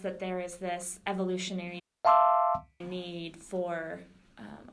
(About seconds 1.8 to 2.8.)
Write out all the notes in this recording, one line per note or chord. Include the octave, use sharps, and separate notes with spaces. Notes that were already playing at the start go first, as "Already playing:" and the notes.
E5 F5 A5 C6 D6 E6